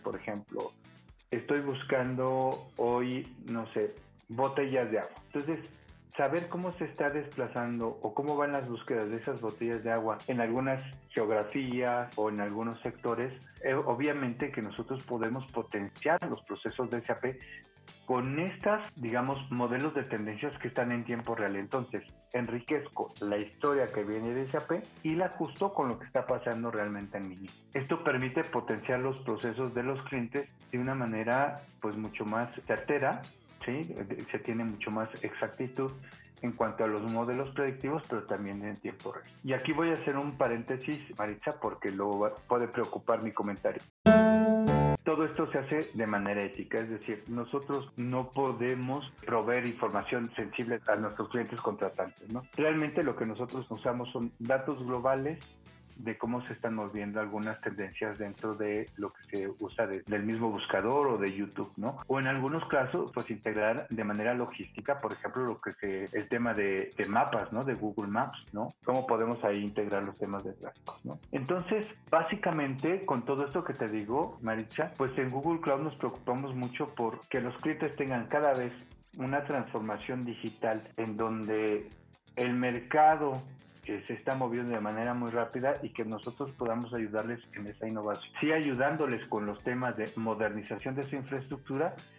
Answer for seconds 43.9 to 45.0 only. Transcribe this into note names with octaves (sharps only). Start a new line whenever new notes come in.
A3
D2 D3